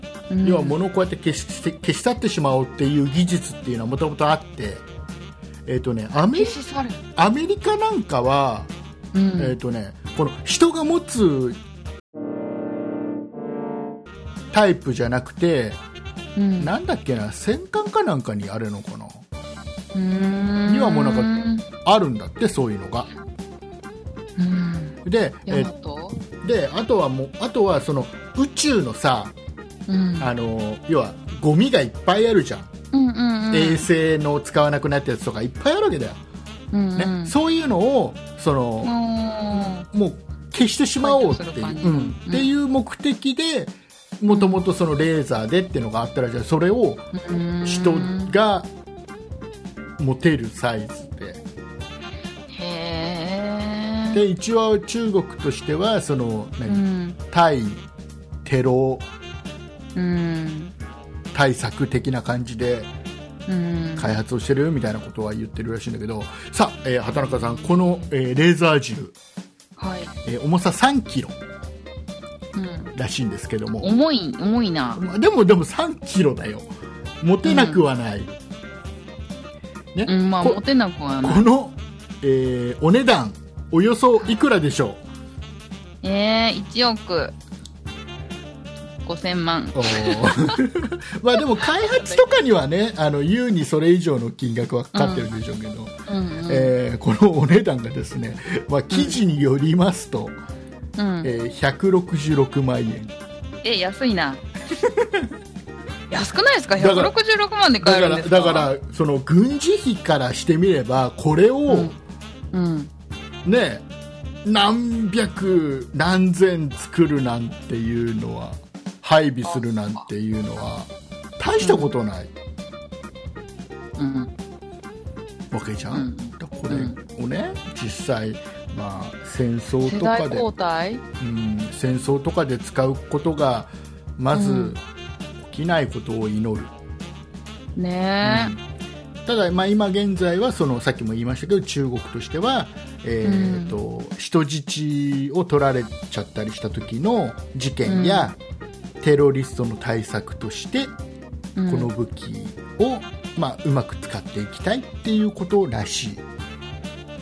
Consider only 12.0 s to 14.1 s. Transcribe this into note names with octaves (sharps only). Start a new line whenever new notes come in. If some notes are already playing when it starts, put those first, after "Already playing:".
B1 A2 D#3 D4
G#1 D3 A#3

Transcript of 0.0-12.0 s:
うん要は物をこうやって消して消し去ってしまおうっていう技術っていうのはもともとあってえっ、とねアメ。アメリカなんかは、うん。えっ、とねこの人が持つ